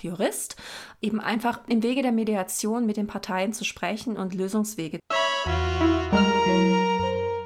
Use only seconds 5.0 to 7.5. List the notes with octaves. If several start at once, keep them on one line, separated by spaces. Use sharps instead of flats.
C#5 E5 B5
E2 F4 F#4
E4
G3 G#3 A#4 A#5 F6
F#3 E4 C#5
F#2 A#4 C5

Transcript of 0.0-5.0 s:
Jurist, eben einfach im Wege der Mediation mit den Parteien zu sprechen und Lösungswege